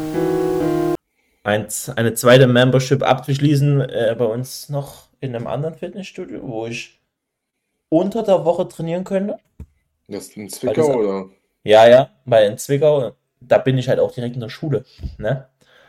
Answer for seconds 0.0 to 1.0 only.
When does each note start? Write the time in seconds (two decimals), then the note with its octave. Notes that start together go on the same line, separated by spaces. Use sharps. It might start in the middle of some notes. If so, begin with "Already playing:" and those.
Already playing: D#3
0.14 E3 F#4
0.60 D#3 F4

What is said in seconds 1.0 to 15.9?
ein, eine zweite Membership abzuschließen äh, bei uns noch in einem anderen Fitnessstudio, wo ich unter der Woche trainieren könnte. Das ist in Zwickau, das, oder? Ja, ja, weil in Zwickau, da bin ich halt auch direkt in der Schule. Ne?